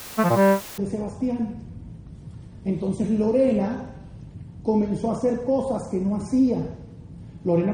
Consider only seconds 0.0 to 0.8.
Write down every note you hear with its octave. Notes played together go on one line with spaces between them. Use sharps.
A3
F3
A#2
G3